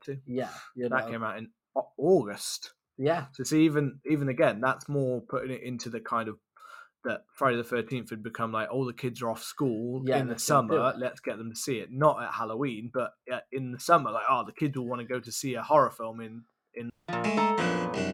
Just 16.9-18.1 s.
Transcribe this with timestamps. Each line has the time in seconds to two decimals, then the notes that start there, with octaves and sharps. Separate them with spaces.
17.08 A#2 F3
17.24 G#3 A3
17.37 A4 A#5
17.58 F#2 A#2 F3 B3 D4
17.94 C2 F#2 D4